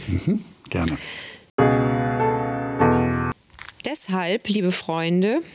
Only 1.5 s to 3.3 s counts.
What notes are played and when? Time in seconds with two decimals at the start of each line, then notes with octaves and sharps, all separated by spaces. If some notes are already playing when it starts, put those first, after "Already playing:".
1.58 C#2 B2 G#4
2.20 A4
2.79 E2 B2 A4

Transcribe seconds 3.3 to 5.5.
Deshalb, liebe Freunde,